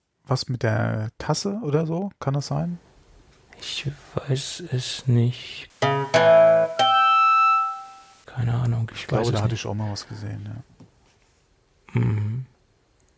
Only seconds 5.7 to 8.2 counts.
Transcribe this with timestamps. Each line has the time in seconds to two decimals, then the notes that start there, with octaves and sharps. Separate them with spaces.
5.82 C#3
6.14 A2 E3
6.79 G5 E6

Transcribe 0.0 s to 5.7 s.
was mit der Tasse oder so? Kann das sein? Ich weiß es nicht.